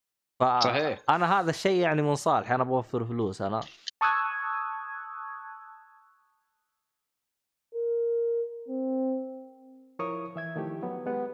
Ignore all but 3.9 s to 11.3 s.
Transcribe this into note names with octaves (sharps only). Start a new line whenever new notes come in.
A5 C#6 D#6 E6 F#6 G#6
A#4
C4
F3 E4 A#4 C#5 C#6 D#6
E3 E5 G#6
D#3 F3 A3 E4 G4
F#3 B3
G#3 B3 G4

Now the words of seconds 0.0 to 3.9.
صحيح. أنا هذا الشيء يعني من صالحي أنا بوفر فلوس أنا